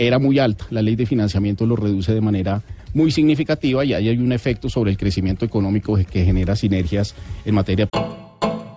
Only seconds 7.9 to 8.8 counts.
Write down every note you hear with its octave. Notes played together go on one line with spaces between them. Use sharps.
A2 E3 A3 C4
A2 E3 A3 C4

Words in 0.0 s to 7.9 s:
era muy alta. La ley de financiamiento lo reduce de manera muy significativa y ahí hay un efecto sobre el crecimiento económico que genera sinergias en materia de